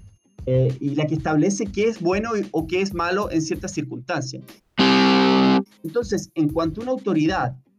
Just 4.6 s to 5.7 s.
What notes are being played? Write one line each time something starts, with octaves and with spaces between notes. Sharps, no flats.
G3 C4 G4